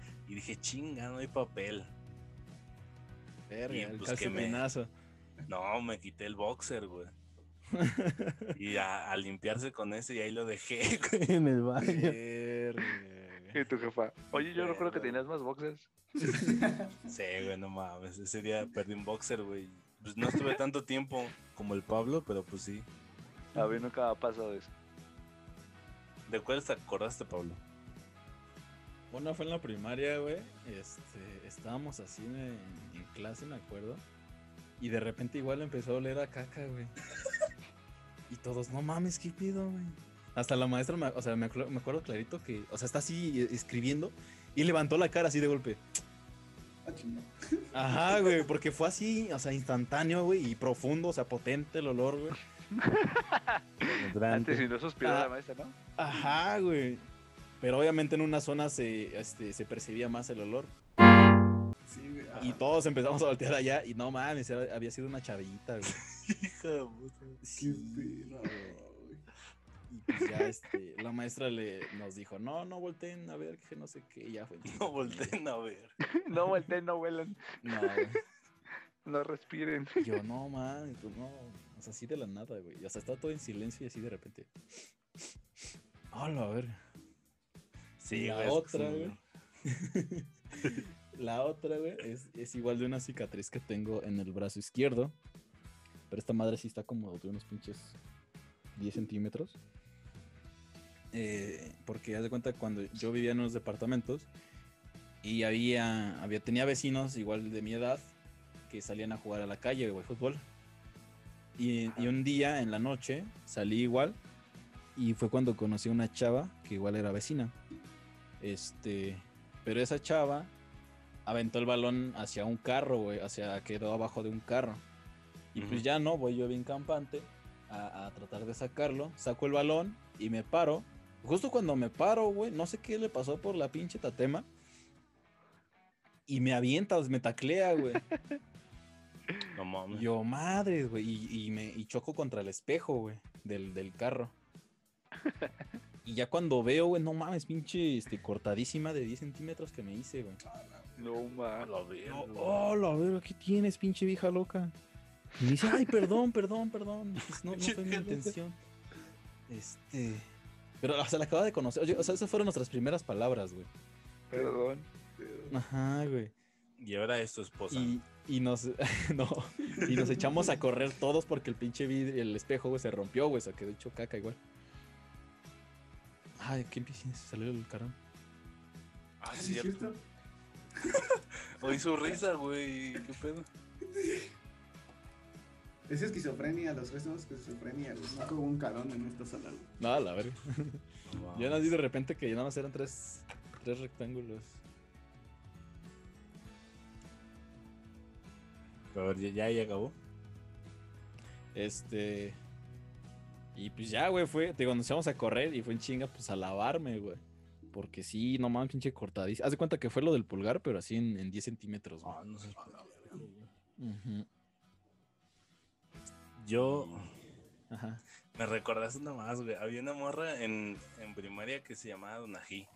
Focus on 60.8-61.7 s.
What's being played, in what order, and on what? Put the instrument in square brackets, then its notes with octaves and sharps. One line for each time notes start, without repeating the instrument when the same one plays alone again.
[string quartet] G2 G3 A#3 F4 G#4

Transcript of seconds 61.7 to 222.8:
Sí, güey. Y todos empezamos a voltear allá y no mames, era- había sido una chavita, güey. Hija de puta. Qué Sí, pena, güey. güey. Y pues ya este, la maestra le nos dijo, no, no volteen a ver que no sé qué, y ya fue. No volteen a ver. No volteen, no vuelan, No, güey. No respiren. Yo, no, man, pues no. O sea, así de la nada, güey. O sea, estaba todo en silencio y así de repente. Hola, a ver. Sí, la otra, güey. La otra, güey, es, es igual de una cicatriz que tengo en el brazo izquierdo. Pero esta madre sí está como de unos pinches 10 centímetros. Eh, porque haz de cuenta cuando yo vivía en unos departamentos y había, había tenía vecinos igual de mi edad que salían a jugar a la calle, güey, fútbol. Y, y un día en la noche salí igual y fue cuando conocí a una chava que igual era vecina. Este, pero esa chava aventó el balón hacia un carro, güey, hacia quedó abajo de un carro. Y pues ya no, voy yo bien campante a, a tratar de sacarlo. Saco el balón y me paro. Justo cuando me paro, güey, no sé qué le pasó por la pinche tatema. Y me avienta, me taclea, güey. No mames. Yo, madre, güey. Y, y me y choco contra el espejo, güey, del, del carro. Y ya cuando veo, güey, no mames, pinche este, cortadísima de 10 centímetros que me hice, güey. No, A ma. la verga, oh, la verga, ¿qué tienes, pinche vieja loca? Y me dice, ay, perdón, perdón, perdón. Pues no, no fue mi intención. Este. Pero, o sea, la acaba de conocer. Oye, o sea, esas fueron nuestras primeras palabras, güey. Perdón. Ajá, güey. Y ahora es tu esposa. Y, y nos. no. Y nos echamos a correr todos porque el pinche vidrio, el espejo, güey, se rompió, güey. Se quedó hecho caca igual. Ay, ¿qué empieza? Se salió el carón. Ah, ¿Sí es cierto. cierto? Oí su risa, güey. ¿Qué pedo? Es esquizofrenia, los tres somos esquizofrenia, güey. No como un calón en esta sala, güey. Nada, la verga. No Yo nací de repente que nada más eran tres, tres rectángulos. A ver, ya, ya, ya acabó. Este. Y pues ya, güey, fue. Te digo, nos íbamos a correr y fue en chinga, pues a lavarme, güey. Porque sí, no mames, pinche cortadísimo. Haz de cuenta que fue lo del pulgar, pero así en, en 10 centímetros, güey. Ah, no sé. Ujú. Yo Ajá. me recordaste una más, güey. Había una morra en, en primaria que se llamaba Donají.